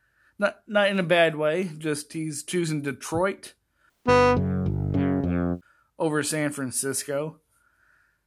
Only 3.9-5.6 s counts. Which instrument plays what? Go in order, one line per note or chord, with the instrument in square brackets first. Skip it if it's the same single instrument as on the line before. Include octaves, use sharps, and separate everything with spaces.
[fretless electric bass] G1 [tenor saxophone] B3
[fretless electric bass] F#2 C#3
G1
F#2 C#3
F2